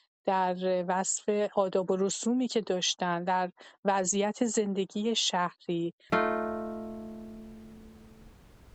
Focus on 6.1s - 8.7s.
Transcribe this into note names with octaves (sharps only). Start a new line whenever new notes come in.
A3 D#4 F4